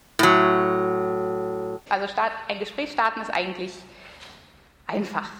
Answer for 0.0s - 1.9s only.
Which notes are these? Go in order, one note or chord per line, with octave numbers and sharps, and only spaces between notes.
A2 F#3